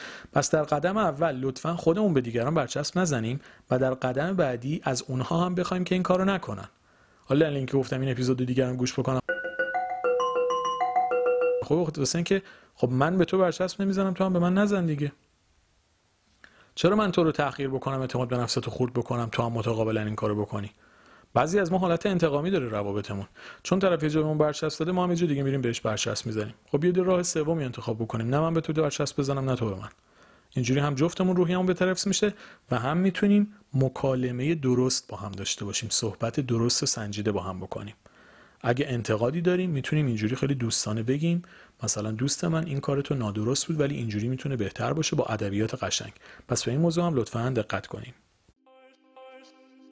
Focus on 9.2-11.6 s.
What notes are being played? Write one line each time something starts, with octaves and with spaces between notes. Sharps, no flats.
C5
C5
C5
F#5
F#5
B4
C6
B4
C6
C6
F#5
F#5
B4
B4
B4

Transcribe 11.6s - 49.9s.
خب واسه اینکه خب من به تو برچسب نمی‌زنم تو هم به من نزن دیگه. چرا من تو رو تأخیر بکنم اعتماد به نفست خورد بکنم تو هم متقابلا این کارو بکنی؟ بعضی از ما حالت انتقامی داره روابطمون. چون طرف یه جا برچسب داده ما هم یه دیگه میریم بهش برچسب می‌زنیم. خب یه راه سومی انتخاب بکنیم. نه من به تو برچسب بزنم نه تو به من. اینجوری هم جفتمون روحیمون به طرف میشه و هم می‌تونیم مکالمه درست با هم داشته باشیم. صحبت درست و سنجیده با هم بکنیم. اگه انتقادی داریم می‌تونیم اینجوری خیلی دوستانه بگیم. مثلا دوست من این کار تو نادرست بود ولی اینجوری می‌تونه بهتر باشه با ادبیات قشنگ. پس به این موضوع هم لطفا دقت کنیم